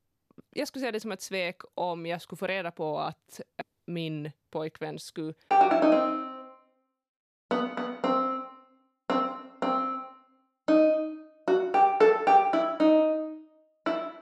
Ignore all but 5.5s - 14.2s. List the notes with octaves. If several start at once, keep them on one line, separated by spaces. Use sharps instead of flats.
G4
F#4
E4
D#4
C4
B3
B3
C4
C4
C4
D#4
F#4
G4
A4
G4
E4
D#4
E4